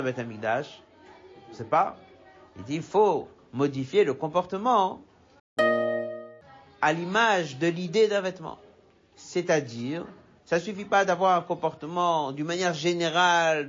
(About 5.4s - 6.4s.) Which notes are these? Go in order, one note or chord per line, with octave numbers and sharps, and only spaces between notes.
A#2 D#5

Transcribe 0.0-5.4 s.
un Beth Amikdash? Je pas. Il dit, il faut modifier le comportement